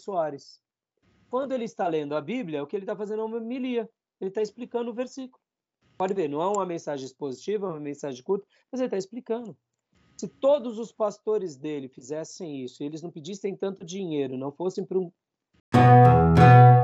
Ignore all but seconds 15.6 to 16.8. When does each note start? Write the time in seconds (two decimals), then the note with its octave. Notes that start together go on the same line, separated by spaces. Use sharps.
15.74 B2 B3
16.05 E2
16.37 B2 B3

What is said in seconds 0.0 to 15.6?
Soares. Quando ele está lendo a Bíblia, o que ele está fazendo é uma homilia. Ele está explicando o versículo. Pode ver, não é uma mensagem expositiva, é uma mensagem curta, mas ele está explicando. Se todos os pastores dele fizessem isso, eles não pedissem tanto dinheiro, não fossem para um,